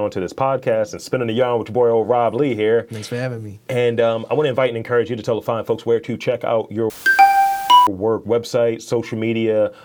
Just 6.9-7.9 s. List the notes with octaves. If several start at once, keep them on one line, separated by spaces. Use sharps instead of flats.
G6
G5
B5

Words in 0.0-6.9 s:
onto this podcast and spending the yarn with your boy old Rob Lee here. Thanks for having me. And um, I want to invite and encourage you to tell the fine folks where to check out your